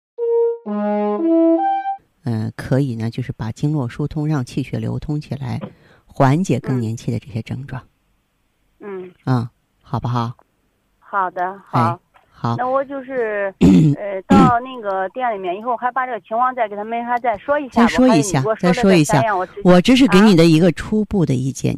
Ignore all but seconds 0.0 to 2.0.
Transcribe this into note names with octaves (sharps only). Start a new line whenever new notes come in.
A#4
G#3
E4
G5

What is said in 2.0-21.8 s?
嗯、呃可以呢，就是把经络疏通，让气血流通起来，缓解更嗯年期的这些症状嗯，啊、好不好？好的，哎好。好，那我就是，呃，到那个店里面以后，还把这个情况再给他们还再说一下吧。再说一下再说一下我直接我这是给啊你的一个初步的意见。